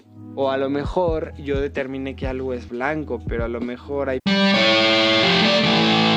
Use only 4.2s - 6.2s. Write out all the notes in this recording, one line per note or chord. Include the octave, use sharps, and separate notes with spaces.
G3
E4 C#5
F3 G4
A3 D5
E3 A3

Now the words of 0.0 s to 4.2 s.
O a lo mejor yo determine que algo es blanco, pero a lo mejor hay